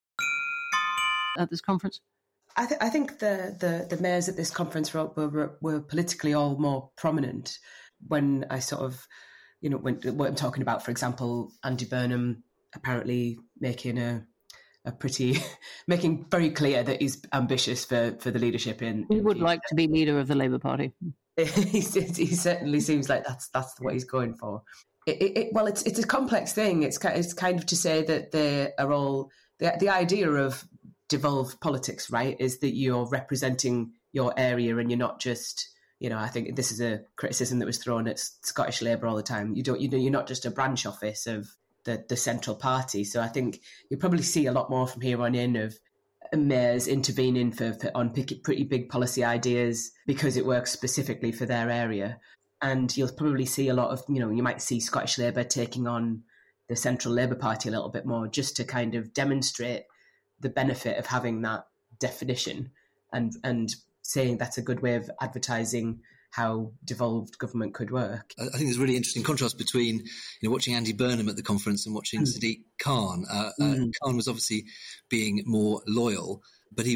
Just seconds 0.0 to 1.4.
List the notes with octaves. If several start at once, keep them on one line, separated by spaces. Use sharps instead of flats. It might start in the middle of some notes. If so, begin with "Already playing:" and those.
F6 D7 D#7
C6 D#6 A6 C#7
D7 F#7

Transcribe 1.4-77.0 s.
at this conference? I, th- I think the, the, the mayors at this conference were, were, were politically all more prominent. When I sort of, you know, when what I'm talking about, for example, Andy Burnham apparently making a a pretty making very clear that he's ambitious for for the leadership in. He would like to be leader of the Labour Party. he, he, certainly seems like that's that's what he's going for. It, it, it, well, it's it's a complex thing. It's it's kind of to say that they are all the the idea of devolved politics, right? Is that you're representing your area and you're not just, you know, I think this is a criticism that was thrown at Scottish Labour all the time. You don't, you know, you're not just a branch office of the, the central party. So I think you'll probably see a lot more from here on in of mayors intervening for, for on pretty big policy ideas because it works specifically for their area. And you'll probably see a lot of, you know, you might see Scottish Labour taking on the Central Labour Party a little bit more just to kind of demonstrate the benefit of having that definition and and saying that's a good way of advertising how devolved government could work. I think there's a really interesting contrast between you know watching Andy Burnham at the conference and watching mm. Sadiq Khan. Uh, mm. uh, Khan was obviously being more loyal, but he